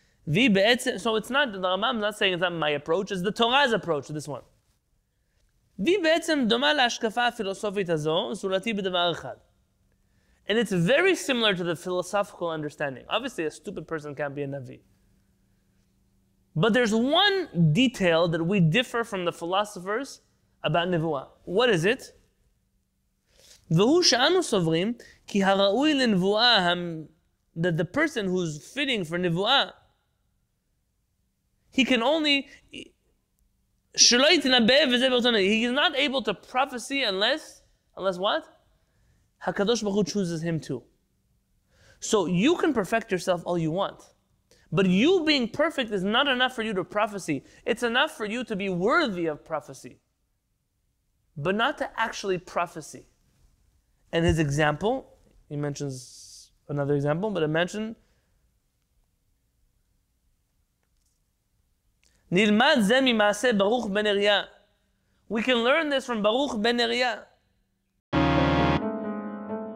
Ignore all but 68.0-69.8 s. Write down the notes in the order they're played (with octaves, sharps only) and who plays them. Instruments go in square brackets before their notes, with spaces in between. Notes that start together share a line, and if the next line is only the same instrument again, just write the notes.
[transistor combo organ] D#2 C#3 F3 [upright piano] C#4 D#4
[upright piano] C4 D4
G#3 A#3
A3
G#3
A3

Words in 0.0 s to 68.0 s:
והיא בעצם, so it's not, the Rambam is not saying it's not my approach, it's the Torah's approach, this one. והיא בעצם דומה להשקפה הפילוסופית הזו, זולתי בדבר אחד. And it's very similar to the philosophical understanding. Obviously, a stupid person can't be a Navi. But there's one detail that we differ from the philosophers about Nevuah. What is it? והוא שאנו סוברים כי הראוי לנבואה, that the person who's fitting for נבואה, he can only, he is not able to prophesy unless, unless what? HaKadosh Baruch Hu chooses him too. So you can perfect yourself all you want. But you being perfect is not enough for you to prophecy. It's enough for you to be worthy of prophecy, but not to actually prophecy. And his example, he mentions another example, but I mentioned נלמד זה ממעשה ברוך בן אריה. We can learn this from Baruch ben Neriah.